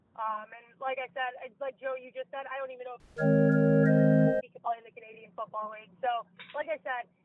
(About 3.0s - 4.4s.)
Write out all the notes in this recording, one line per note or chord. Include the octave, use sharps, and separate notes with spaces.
D#3 G#3 C4 A#4 C#5
A#4 C#5
C5 D#5